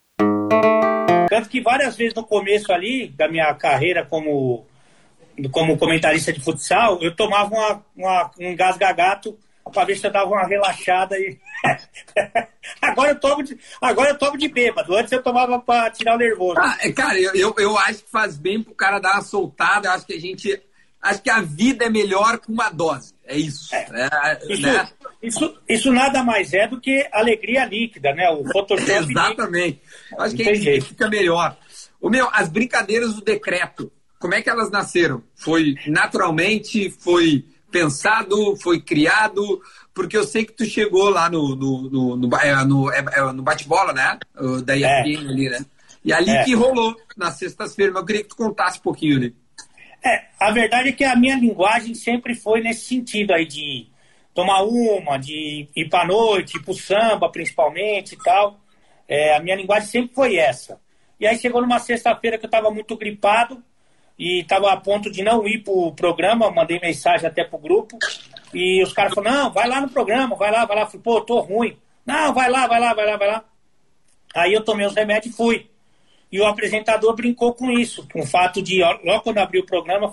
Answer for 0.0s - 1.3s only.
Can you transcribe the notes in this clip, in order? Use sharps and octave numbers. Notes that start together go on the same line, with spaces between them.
G#2
A3
A3
G4
F3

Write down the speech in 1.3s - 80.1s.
Tanto que várias vezes no começo ali da minha carreira como, como comentarista de futsal, eu tomava uma, uma um gás gagato para ver se eu dava uma relaxada e. agora, eu tomo de, agora eu tomo de bêbado. Antes eu tomava para tirar o nervoso. Ah, é, cara, eu, eu, eu acho que faz bem pro cara dar uma soltada. Eu acho que a gente. Acho que a vida é melhor com uma dose. É isso. É. É, isso, né? isso, isso, nada mais é do que alegria líquida, né? O Photoshop. Exatamente. Acho que a gente fica melhor. O meu, as brincadeiras do decreto, como é que elas nasceram? Foi naturalmente? Foi pensado, foi criado, porque eu sei que tu chegou lá no, no, no, no, é, no, é, é, no bate-bola, né? Da ESPN é. ali, né? E ali é. que rolou, nas sextas-feiras, mas eu queria que tu contasse um pouquinho ali. É, a verdade é que a minha linguagem sempre foi nesse sentido aí de tomar uma, de ir pra noite, ir pro samba principalmente e tal. É, a minha linguagem sempre foi essa. E aí chegou numa sexta-feira que eu estava muito gripado, e estava a ponto de não ir para o programa, mandei mensagem até para o grupo, e os caras falaram, não, vai lá no programa, vai lá, vai lá. Eu falei, pô, tô ruim. Não, vai lá, vai lá, vai lá, vai lá. Aí eu tomei os remédios e fui. E o apresentador brincou com isso, com o fato de, logo quando abriu o programa,